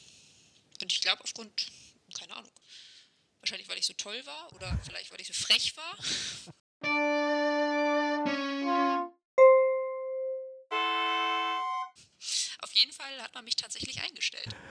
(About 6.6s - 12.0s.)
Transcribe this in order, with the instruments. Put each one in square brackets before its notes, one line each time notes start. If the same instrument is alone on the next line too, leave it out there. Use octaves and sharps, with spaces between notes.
[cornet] D4 [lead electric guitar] D5
[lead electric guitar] C#4
[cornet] F4
[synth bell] C5
[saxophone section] A3 E4 A4 [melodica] F#5 C6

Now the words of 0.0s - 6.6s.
Und ich glaube, aufgrund, keine Ahnung, wahrscheinlich weil ich so toll war oder vielleicht weil ich so frech war.